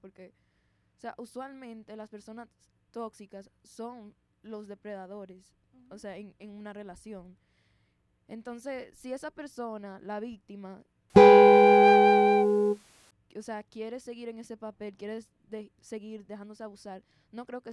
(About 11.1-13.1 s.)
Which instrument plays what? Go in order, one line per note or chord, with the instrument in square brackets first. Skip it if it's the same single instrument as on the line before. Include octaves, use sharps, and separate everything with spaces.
[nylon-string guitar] G#3 G#4 B4 [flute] G5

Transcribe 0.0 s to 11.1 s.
porque, o sea, usualmente las personas tóxicas son los depredadores, o sea, en, en una relación. Entonces, si esa persona, la víctima,